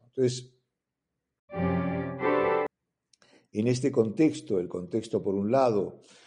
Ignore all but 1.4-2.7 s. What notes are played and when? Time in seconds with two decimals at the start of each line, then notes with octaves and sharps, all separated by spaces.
1.53 F#2 C3 F3 C#4 G4 D5
2.21 D4 F#4 G4 A4 B4 C5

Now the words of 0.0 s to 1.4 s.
Entonces,